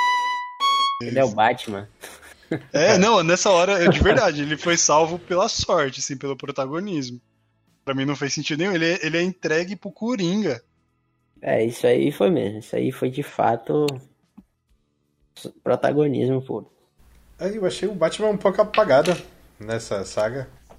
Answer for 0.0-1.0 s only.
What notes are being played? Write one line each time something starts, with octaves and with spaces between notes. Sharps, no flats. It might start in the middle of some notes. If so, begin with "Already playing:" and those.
Already playing: B5
C#6